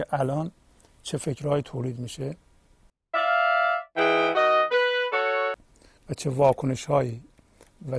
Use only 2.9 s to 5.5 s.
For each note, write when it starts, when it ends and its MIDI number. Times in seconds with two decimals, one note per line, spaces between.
3.15 3.75 74
3.15 3.75 76
3.15 3.75 77
3.97 4.29 44
3.97 4.29 52
3.97 4.29 68
3.97 4.29 78
3.97 4.29 79
4.35 4.62 51
4.35 4.62 66
4.35 4.62 75
4.71 5.06 71
5.12 5.51 66
5.12 5.51 69
5.12 5.51 73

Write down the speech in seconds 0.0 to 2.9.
که الان چه فکرهایی تولید میشه